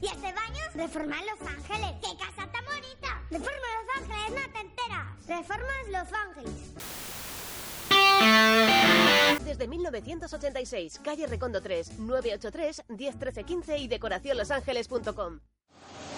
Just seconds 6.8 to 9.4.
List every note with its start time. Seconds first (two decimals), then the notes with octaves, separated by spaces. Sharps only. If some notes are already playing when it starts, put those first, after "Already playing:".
7.91 G4
8.21 A3
8.67 A#2 G5
8.82 A2 F3
9.07 D4 B4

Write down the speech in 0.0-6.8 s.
¿Y este baño? Reforma Los Ángeles. ¡Qué casa tan bonita! Reforma Los Ángeles, no te enteras. Reformas Los Ángeles.